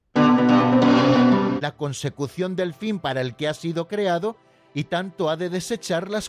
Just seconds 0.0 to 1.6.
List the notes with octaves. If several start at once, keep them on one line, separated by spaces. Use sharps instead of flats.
B2 D3 B3
B2 B3
G2
B2 B3
C4
F#2 B2 B3
C3 C4
B2 B3
G2 G3